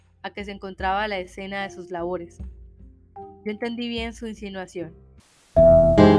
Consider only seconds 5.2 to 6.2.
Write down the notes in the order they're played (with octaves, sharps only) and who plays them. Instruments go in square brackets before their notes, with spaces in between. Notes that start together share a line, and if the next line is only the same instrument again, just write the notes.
[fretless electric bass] F1 E2 [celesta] E5
[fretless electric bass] F#2 E3 [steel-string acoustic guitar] G#3 G4 C5 [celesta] D#4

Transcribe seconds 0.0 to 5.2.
a que se encontraba la escena de sus labores. Yo entendí bien su insinuación,